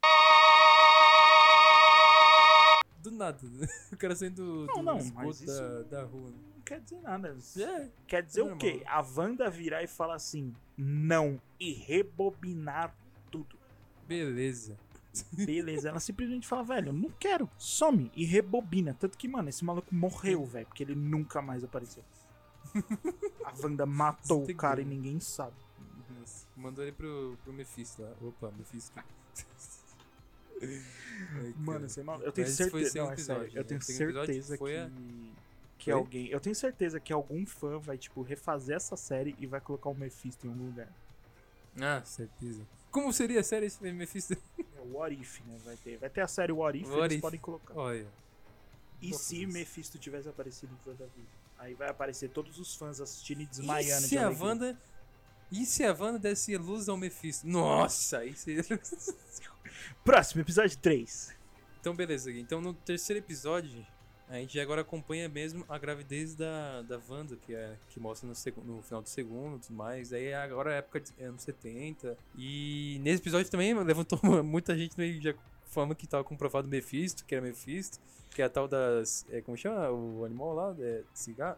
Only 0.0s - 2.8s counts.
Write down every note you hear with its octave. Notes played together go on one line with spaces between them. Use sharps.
D#5 A#5 C#6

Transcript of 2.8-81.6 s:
Do nada. O cara saindo do, Não, do não, esgoto mas isso- da, da rua. né? Quer dizer nada. É, Quer dizer o quê? A Wanda virar e falar assim, não, e rebobinar tudo. beleza. Beleza, ela simplesmente fala, velho, eu não quero, some e rebobina. Tanto que, mano, esse maluco morreu, velho, porque ele nunca mais apareceu. A Wanda matou o cara e que- ninguém sabe. Nossa, Mandou ele pro, pro Mephisto lá. Opa, Mephisto. Ai, Mano, você é maluco. Eu tenho Mas certeza, não, é sério, eu né? tenho O segundo episódio certeza foi a- que, Foi? alguém, eu tenho certeza que algum fã vai, tipo, refazer essa série e vai colocar o Mephisto em algum lugar. Ah, certeza. Como seria a série esse Mephisto? É o What If, né? Vai ter, vai ter a série What If, What eles If. podem colocar. Olha. E Nossa, se isso. Mephisto tivesse aparecido em WandaVision? Aí vai aparecer todos os fãs assistindo e E desmaiando se de a. Wanda. E se a Wanda desse luz ao Mephisto? Nossa, aí seria. Próximo, episódio 3. Então, beleza. Então, no terceiro episódio, a gente agora acompanha mesmo a gravidez da, da Wanda, que, é, que mostra no, no final do segundo e tudo mais. Aí agora é a época de anos 70. E nesse episódio também levantou muita gente meio já falando que tava comprovado Mephisto, que era Mephisto, que é a tal das. É, como chama o animal lá? É, cigarro?